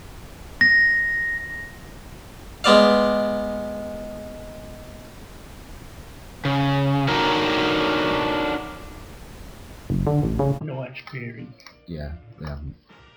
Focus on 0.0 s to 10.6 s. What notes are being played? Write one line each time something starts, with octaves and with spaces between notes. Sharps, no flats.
A#6
G#3 B3 D5 F5
C#3
D4 D#4 F#4 A4 A#4 C#5
F#1
D3
A1
C#3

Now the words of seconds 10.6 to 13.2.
No experience. Yeah, they haven't.